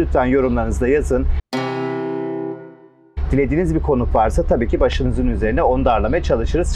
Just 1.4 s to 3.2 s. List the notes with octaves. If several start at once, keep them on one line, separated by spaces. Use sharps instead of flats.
C3 E3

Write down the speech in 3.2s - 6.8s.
Dilediğiniz bir konuk varsa tabii ki başınızın üzerine onu da ağırlamaya çalışırız.